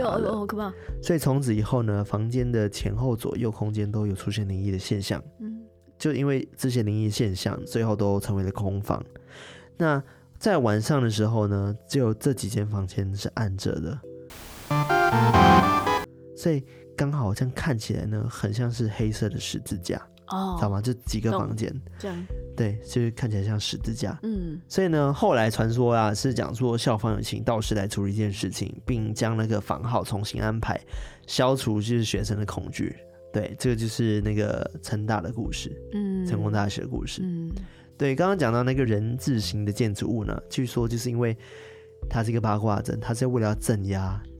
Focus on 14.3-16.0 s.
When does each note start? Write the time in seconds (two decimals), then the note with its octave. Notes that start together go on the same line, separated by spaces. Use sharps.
14.71 D3
14.90 F4 G4
15.12 A#2 A3
15.34 E2 G2 F#3 G#3 C4 G5
15.63 D4
15.87 G#4 B4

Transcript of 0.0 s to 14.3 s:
哎呦，好可怕。所以从此以后呢，房间的前后左右空间都有出现灵异的现象。嗯。就因为这些灵异现象，最后都成为了空房。那在晚上的时候呢，只有这几间房间是暗着的，